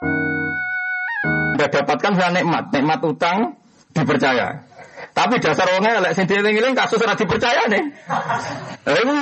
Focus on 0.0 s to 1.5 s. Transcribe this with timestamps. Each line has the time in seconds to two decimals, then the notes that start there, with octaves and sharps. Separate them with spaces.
0.02 F#2 D#3 A#3 F#5
1.08 A#5
1.16 G#5
1.24 D#2 D#3 G#3 D#4 F#5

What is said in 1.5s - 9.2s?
Anda dapatkan adalah nikmat. Nikmat utang dipercaya. Tapi dasar orangnya lek sing dieling kasus ora dipercaya nih. Lha iku